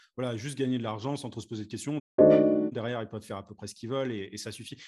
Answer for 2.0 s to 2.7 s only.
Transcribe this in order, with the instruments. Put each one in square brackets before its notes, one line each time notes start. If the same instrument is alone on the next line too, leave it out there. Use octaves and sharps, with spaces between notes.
[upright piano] D#3 A3 D4 F#4 [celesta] C5 D#5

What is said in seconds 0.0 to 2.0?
voilà, juste gagner de l'argent sans trop se poser de questions.